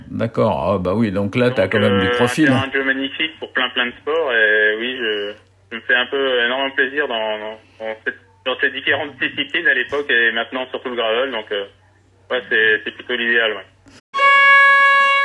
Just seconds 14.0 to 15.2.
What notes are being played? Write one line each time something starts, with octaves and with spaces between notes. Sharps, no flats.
C#5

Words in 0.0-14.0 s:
D'accord, oh, bah oui, donc là tu as quand même du profil. C'est un jeu magnifique pour plein plein de sports et oui, je, je me fais un peu énormément plaisir dans, dans, dans, cette, dans ces différentes disciplines à l'époque et maintenant surtout le gravel, donc ouais, c'est plutôt l'idéal, ouais.